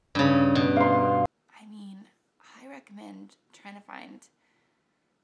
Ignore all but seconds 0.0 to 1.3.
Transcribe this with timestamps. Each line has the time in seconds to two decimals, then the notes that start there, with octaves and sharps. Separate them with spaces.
0.15 G2 C#3
0.55 B2
0.76 F5 C6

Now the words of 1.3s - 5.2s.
I mean, I recommend trying to find